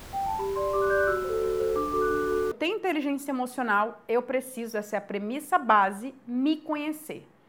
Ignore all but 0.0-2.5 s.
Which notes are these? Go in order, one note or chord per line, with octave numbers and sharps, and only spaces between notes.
G5
A5
G4 B5
D5 C6
G4 D6
F#6
D5 G6
F#6
F#4 E6
A4 C5
F#4
A4 C5
D4 D6
F#4 A4 D6
F#6
D4
F#4 A4